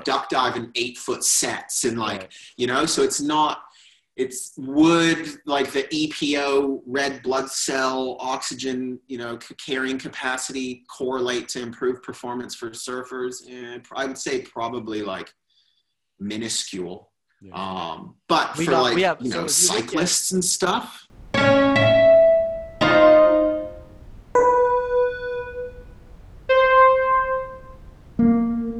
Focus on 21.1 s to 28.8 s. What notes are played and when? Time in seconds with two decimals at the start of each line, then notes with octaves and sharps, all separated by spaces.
21.34 C#4 C#5
21.76 E5
22.81 D#4 F4 C5
24.35 B4
26.49 C5
28.19 A#3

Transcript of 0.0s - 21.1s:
duck diving eight foot sets and like Right. you know. So it's not it's would like the EPO red blood cell oxygen you know carrying capacity correlate to improved performance for surfers and I would say probably like minuscule Yeah. um but We for got- like have- you know you look at- cyclists and stuff